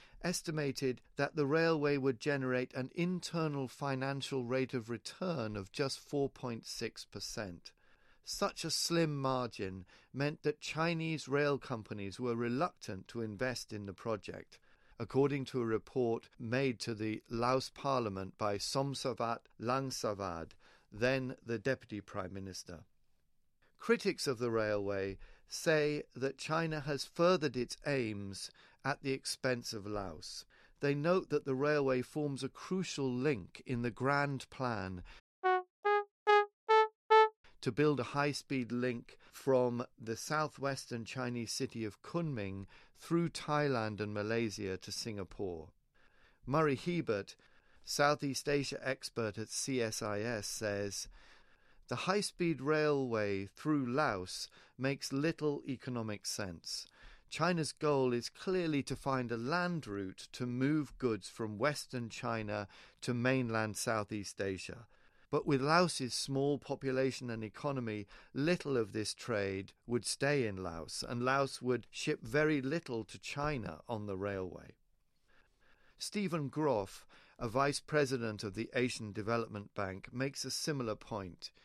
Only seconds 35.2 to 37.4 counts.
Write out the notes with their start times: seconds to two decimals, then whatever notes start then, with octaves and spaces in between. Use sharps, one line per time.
35.44 F#4
35.85 G#4
36.27 G#4
36.69 A4
37.11 A4